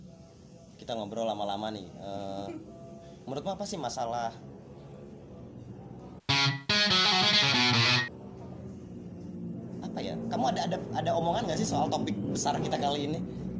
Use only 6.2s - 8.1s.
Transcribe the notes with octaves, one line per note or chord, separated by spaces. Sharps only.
C#3
G#3
F#3
G#3
F#3
G#3
G#3
C#3
B2
A#2
B2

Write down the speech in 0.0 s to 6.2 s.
kita ngobrol lama-lama nih. Eh, menurutmu apa sih masalah